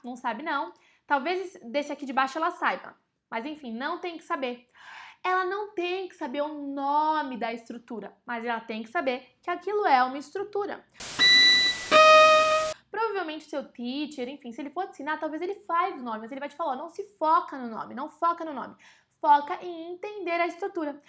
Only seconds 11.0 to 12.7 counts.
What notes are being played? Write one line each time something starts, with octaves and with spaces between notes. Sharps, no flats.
B6
D#5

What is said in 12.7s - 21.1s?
Provavelmente seu teacher, enfim, se ele for ensinar, talvez ele fale o nome, mas ele vai te falar, não se foca no nome, não foca no nome. Foca em entender a estrutura.